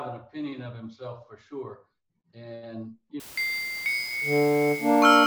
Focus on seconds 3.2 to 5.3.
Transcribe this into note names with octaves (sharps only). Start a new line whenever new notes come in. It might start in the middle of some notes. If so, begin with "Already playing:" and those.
C7
C#7
D3
A#3 D4
C#6 E6 F6